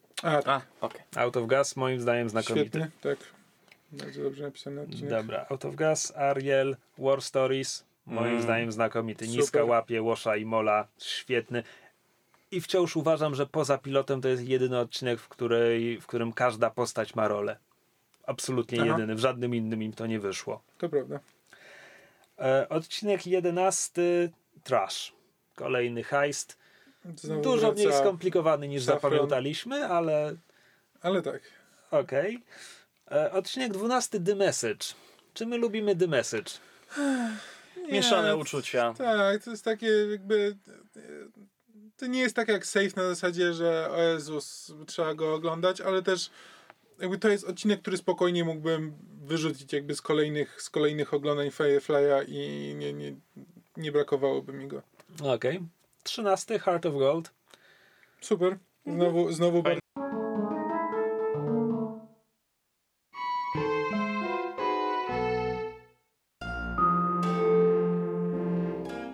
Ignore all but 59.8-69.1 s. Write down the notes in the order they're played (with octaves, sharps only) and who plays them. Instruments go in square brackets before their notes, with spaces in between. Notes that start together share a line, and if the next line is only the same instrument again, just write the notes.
[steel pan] C#4
A3
G#3
D#4
E4
A4
A4
D3
A#3
A3
[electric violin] B5 C#6
[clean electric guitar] D#3 A4 [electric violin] C5
[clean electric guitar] G#3 E5
F4 F#4 B4
[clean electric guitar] D#4 G#4 C5 [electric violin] F#4 B4
[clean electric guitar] B1 B3 [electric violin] A4
[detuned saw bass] A#1 [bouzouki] F5
[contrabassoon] C2 [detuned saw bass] F3 [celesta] D#6
[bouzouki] A3 G4 A4
[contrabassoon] C2
[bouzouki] A#3 G#5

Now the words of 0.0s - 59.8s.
A, tak, A, okej. Out of Gas moim zdaniem znakomity. świetny, tak. Bardzo dobrze napisany odcinek. Dobra, Out of Gas, Ariel, War Stories, moim Mm. zdaniem znakomity. Super. Niska łapie, Łosza i Mola, świetny. I wciąż uważam, że poza pilotem to jest jedyny odcinek, w, której, w którym każda postać ma rolę. Absolutnie Aha. jedyny. W żadnym innym im to nie wyszło. To prawda. E, odcinek jedenasty, Trash. Kolejny heist. Znowu Dużo mniej skomplikowany niż Safran. zapamiętaliśmy, ale Ale tak. okej. E, Odcinek dwunasty, The Message. Czy my lubimy The Message? Mieszane Nie, uczucia. Tak, to jest takie jakby... e, To nie jest tak jak Safe na zasadzie, że o Jezus, trzeba go oglądać, ale też jakby to jest odcinek, który spokojnie mógłbym wyrzucić jakby z kolejnych, z kolejnych oglądań Firefly'a i nie, nie, nie brakowałoby mi go. Okej. Trzynasty, Heart of Gold. Super. Znowu, znowu Fajne.